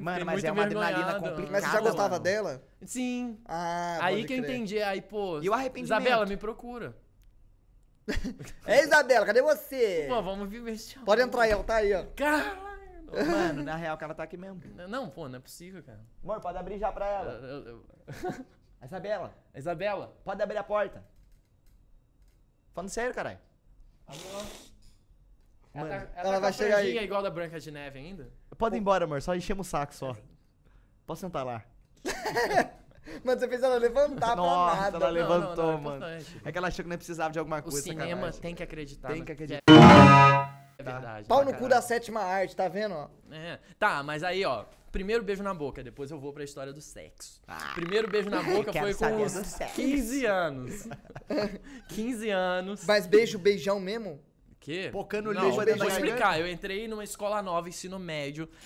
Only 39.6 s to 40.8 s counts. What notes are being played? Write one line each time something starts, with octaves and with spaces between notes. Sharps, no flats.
D#3
A#2
F#2
G2
C#3